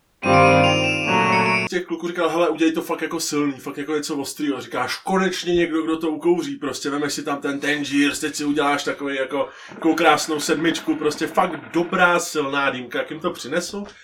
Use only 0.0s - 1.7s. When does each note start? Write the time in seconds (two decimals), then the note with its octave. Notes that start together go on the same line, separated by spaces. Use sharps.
0.23 G2 D#3 G3 C4 F4 D#7
0.34 D7
0.44 D#7
0.64 F7
0.84 E7
1.04 A#2 F#3 A3 C#4 E7
1.18 D#7
1.32 C#7
1.46 D7